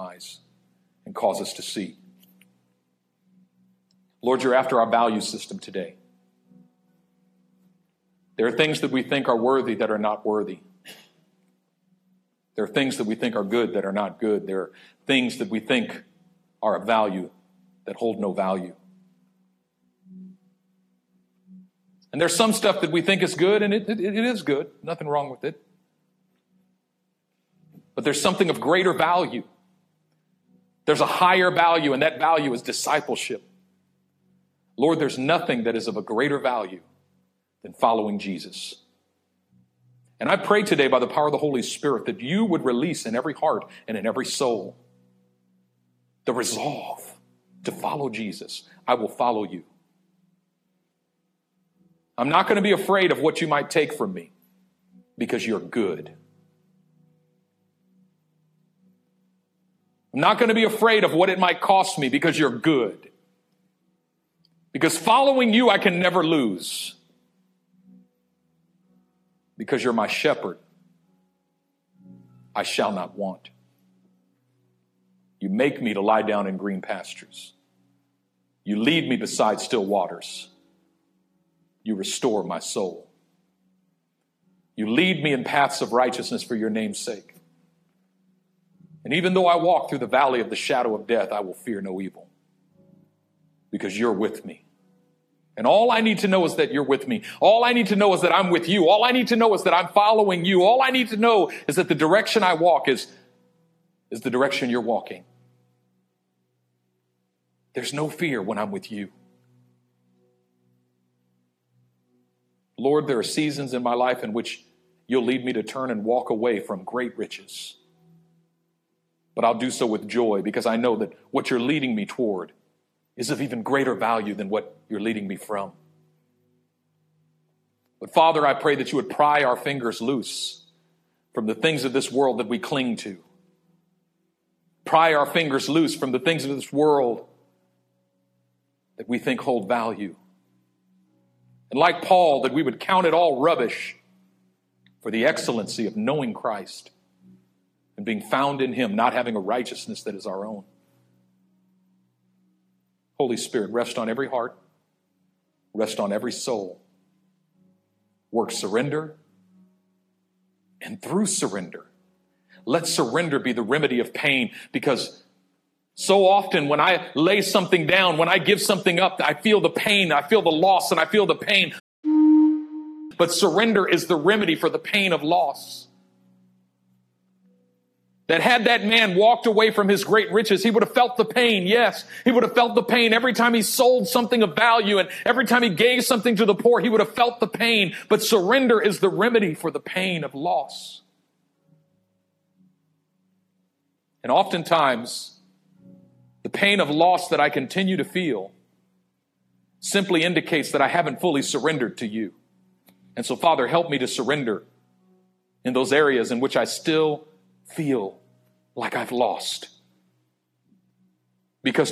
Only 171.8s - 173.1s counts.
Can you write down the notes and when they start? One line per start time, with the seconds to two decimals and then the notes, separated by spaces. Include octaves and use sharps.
172.05 D#4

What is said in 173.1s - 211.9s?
But surrender is the remedy for the pain of loss. That had that man walked away from his great riches, he would have felt the pain. Yes, he would have felt the pain every time he sold something of value and every time he gave something to the poor, he would have felt the pain. But surrender is the remedy for the pain of loss. And oftentimes, the pain of loss that I continue to feel simply indicates that I haven't fully surrendered to you. And so, Father, help me to surrender in those areas in which I still feel like I've lost. Because